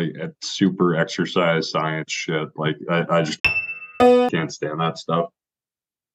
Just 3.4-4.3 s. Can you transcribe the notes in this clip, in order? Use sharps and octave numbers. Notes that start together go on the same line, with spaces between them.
E7
B3